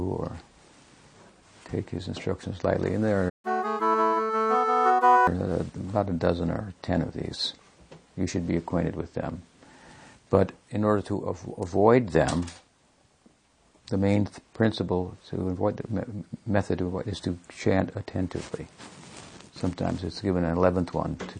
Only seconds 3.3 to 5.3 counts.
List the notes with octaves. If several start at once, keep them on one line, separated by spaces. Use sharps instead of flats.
A3 F#4
A3 G#4
A3 E4 A4
E4
A3
A3
B3
B3
F#4
B3 F#4 B4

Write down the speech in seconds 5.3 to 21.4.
are about a dozen or ten of these. You should be acquainted with them. But in order to av- avoid them, the main th- principle to avoid the me- method to avoid is to chant attentively. Sometimes it's given an eleventh one to